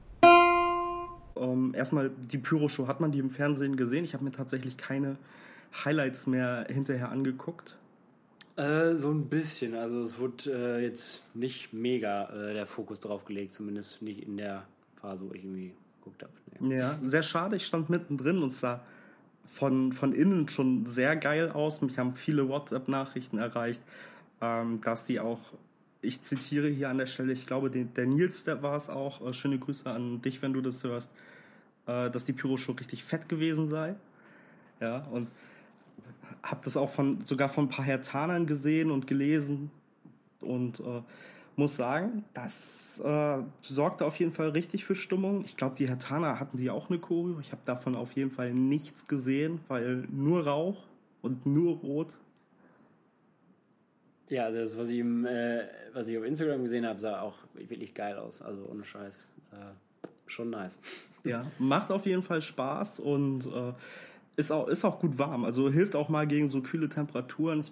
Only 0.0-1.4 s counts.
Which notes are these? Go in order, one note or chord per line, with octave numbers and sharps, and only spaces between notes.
F4